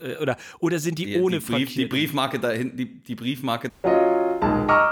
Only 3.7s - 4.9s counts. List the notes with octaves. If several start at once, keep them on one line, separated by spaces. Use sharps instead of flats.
F#3 C#4 F4 D#5
D#1 B1 G#3 A5
D#5 A#5 C#6 D6 E6 F6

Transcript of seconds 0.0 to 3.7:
Äh, oder, oder sind die, die ohne die Brief, Die Briefmarke dahin, die, die Briefmarke